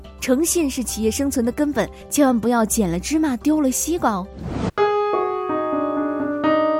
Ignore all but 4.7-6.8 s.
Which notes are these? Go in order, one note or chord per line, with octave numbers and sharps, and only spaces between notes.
G#4
F#4
D#4
D4
D4
D4
D#4